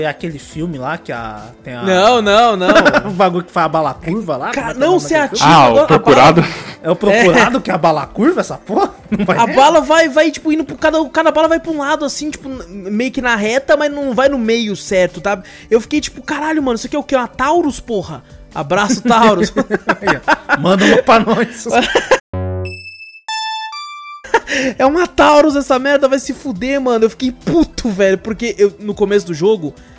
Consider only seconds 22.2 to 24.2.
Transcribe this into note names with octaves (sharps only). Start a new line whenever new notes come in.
F#2
E7
A5
D6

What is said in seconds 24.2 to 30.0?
é uma Taurus essa merda, vai se fuder, mano. Eu fiquei puto, velho, porque eu, no começo do jogo